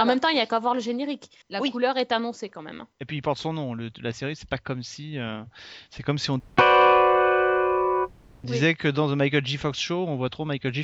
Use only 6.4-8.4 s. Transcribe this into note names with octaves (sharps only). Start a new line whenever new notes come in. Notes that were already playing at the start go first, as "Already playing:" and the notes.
F#4 B4 C5 D5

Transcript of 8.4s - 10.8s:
disait que dans The Michael J. Fox Show, on voit trop Michael J.